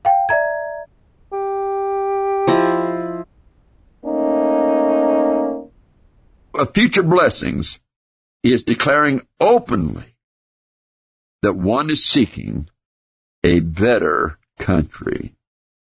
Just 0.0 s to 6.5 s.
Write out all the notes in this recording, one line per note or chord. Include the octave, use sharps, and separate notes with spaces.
F5 G5
D5 E5 A#5 G#6
G4
F3 E4 D#5
A3 A#3 C#4 D#4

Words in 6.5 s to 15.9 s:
of future blessings is declaring openly that one is seeking a better country.